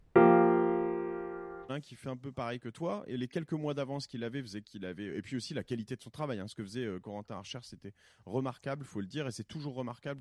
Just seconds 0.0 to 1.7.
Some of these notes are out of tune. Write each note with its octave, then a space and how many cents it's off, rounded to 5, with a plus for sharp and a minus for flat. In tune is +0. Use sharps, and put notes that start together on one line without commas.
F3 -5 A#3 +0 G4 +0